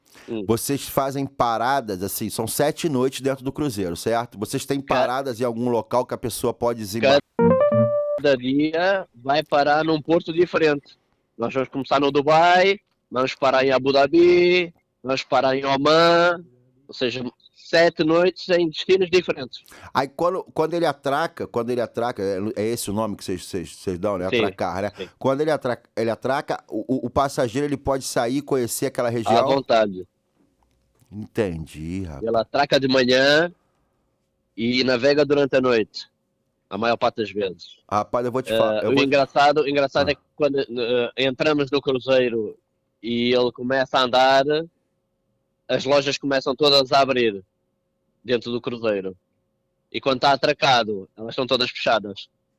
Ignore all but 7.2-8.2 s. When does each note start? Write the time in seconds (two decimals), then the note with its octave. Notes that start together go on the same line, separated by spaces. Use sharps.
7.39 G2 F3 A#3 A#4
7.50 C5
7.60 D5
7.72 A#2 A3 D5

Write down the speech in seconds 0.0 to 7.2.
Hum. vocês fazem paradas, assim, são sete noites dentro do cruzeiro, certo? Vocês têm paradas em algum local que a pessoa pode desembarcar?